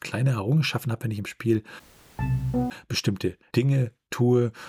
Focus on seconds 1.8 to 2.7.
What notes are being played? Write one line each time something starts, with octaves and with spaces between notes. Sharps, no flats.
B1 C3 A5
B3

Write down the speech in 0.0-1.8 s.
kleine Errungenschaften habe, wenn ich im Spiel